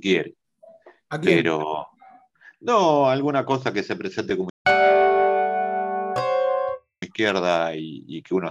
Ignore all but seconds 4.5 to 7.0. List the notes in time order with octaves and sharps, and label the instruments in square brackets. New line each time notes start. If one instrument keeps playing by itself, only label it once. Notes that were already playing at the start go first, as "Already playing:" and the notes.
[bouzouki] G3 A3 [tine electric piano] F#5
[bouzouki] C5 C#5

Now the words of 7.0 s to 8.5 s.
izquierda y, que uno